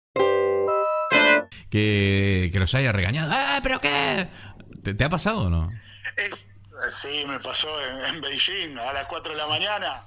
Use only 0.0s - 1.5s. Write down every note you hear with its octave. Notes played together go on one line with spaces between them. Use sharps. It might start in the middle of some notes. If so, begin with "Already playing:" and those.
G2 G4 C5
D#5 B5 E6
F#2 F3 A3 A#3 D4 B4 C5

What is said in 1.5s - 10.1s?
que, que los haya regañado? ¡Ah, pero qué! ¿Te, te ha pasado o no? Es, sí, me pasó en, en Beijing a las 4 de la mañana.